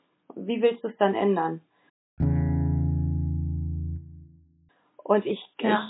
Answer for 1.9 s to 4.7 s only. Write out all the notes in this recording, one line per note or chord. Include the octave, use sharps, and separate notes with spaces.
E2 C#3